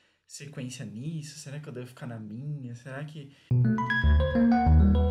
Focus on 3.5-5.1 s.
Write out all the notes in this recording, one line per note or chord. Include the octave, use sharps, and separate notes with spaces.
B2
A3
B5
G#6
D2
C5
A#3
F#5
D#2
G3
B4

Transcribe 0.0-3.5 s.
sequência nisso? Será que eu devo ficar na minha? Será que